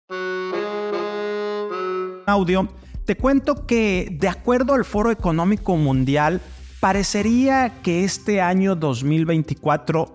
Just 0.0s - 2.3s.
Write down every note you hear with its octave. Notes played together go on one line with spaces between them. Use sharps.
F#3
F3 G#3
F3 G#3
F#3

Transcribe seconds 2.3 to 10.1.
audio. Te cuento que de acuerdo al Foro Económico Mundial, parecería que este año 2024